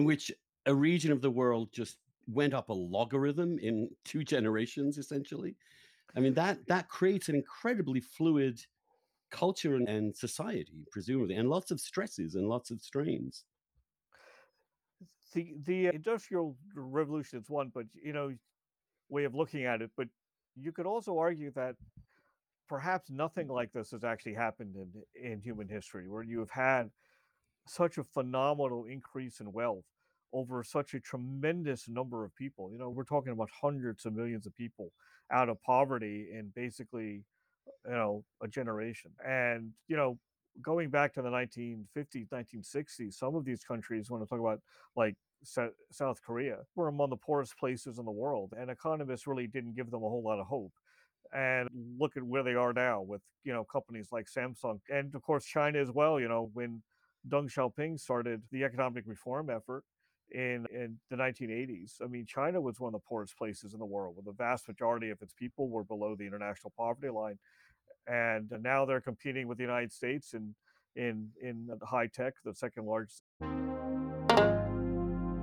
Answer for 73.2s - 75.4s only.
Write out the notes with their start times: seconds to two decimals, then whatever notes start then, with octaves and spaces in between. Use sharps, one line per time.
73.40 D#2 D#3 C4
74.29 A#3
74.36 G#1 G#2 F3 G#3 C4 F4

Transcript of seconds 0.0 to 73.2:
which a region of the world just went up a logarithm in two generations, essentially. I mean that that creates an incredibly fluid culture and, society, presumably, and lots of stresses and lots of strains. The the industrial revolution is one, but you know, way of looking at it. But you could also argue that perhaps nothing mm-hmm. like this has actually happened in, in human history, where you have had such a phenomenal increase in wealth over such a tremendous number of people. You know, we're talking about hundreds of millions of people out of poverty in basically, you know, a generation. And, you know, going back to the 1950s, 1960s, some of these countries, when I talk about like South Korea, were among the poorest places in the world. And economists really didn't give them a whole lot of hope and look at where they are now with you know companies like Samsung and of course China as well. You know when Deng Xiaoping started the economic reform effort in in the 1980s. I mean, China was one of the poorest places in the world, where the vast majority of its people were below the international poverty line. and now they're competing with the United States in in in high tech, the second largest